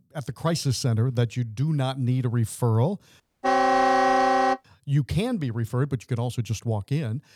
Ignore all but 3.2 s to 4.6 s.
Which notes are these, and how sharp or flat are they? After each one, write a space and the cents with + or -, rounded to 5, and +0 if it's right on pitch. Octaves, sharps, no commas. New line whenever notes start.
C4 +0 F#4 +45 C#5 +0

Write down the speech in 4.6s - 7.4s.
You can be referred, but you can also just walk in.